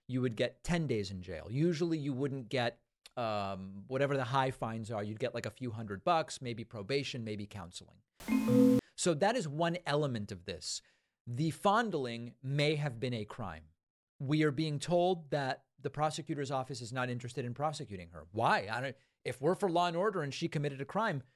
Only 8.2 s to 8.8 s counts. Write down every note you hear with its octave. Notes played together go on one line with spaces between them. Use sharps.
A3 C4
B2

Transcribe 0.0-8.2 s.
you would get 10 days in jail. Usually you wouldn't get um, whatever the high fines are. You'd get like a few hundred bucks, maybe probation, maybe counseling.